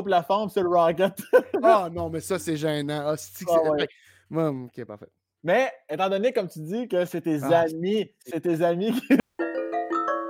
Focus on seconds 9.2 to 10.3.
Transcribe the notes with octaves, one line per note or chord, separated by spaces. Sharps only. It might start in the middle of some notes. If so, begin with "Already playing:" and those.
E4 B4 D5 E5
A4 C5
A4 E5 F5
E4 D#6 E6
C#5 D5 C#6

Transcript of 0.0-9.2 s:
au plafond, c'est le Rocket. ah non, mais ça, c'est gênant. Ah, c'est... Ah, ouais. ok, parfait. Mais étant donné, comme tu dis, que c'est tes ah, amis, c'est tes amis,